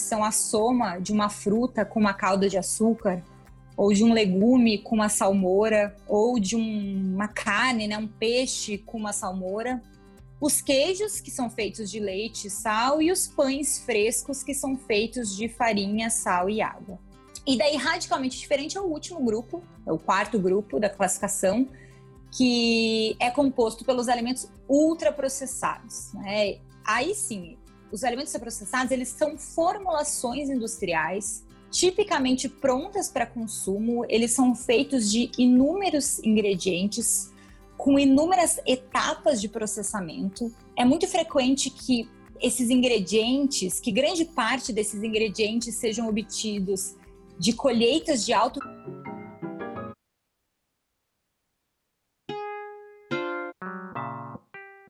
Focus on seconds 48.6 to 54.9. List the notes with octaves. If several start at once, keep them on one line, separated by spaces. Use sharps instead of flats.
A#1 E6
C#3 F#3
A#1 G#2 F3 G5 A#5 C7
E3 G3 E4 B5 F6
A#1 A#3 D4 G4 D6 G#6
F#2 A#2 G#3 C#5 D#6
G#4
D4 F4 C5
F#3 G3
A#2 C#3 E5 A5
G4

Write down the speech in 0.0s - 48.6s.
são a soma de uma fruta com uma calda de açúcar, ou de um legume com uma salmoura, ou de um, uma carne, né, um peixe com uma salmoura. Os queijos, que são feitos de leite e sal, e os pães frescos, que são feitos de farinha, sal e água. E daí, radicalmente diferente, é o último grupo, é o quarto grupo da classificação, que é composto pelos alimentos ultraprocessados. Né? Aí sim, os alimentos ultraprocessados, eles são formulações industriais tipicamente prontas para consumo, eles são feitos de inúmeros ingredientes, com inúmeras etapas de processamento. É muito frequente que esses ingredientes, que grande parte desses ingredientes sejam obtidos de colheitas de alto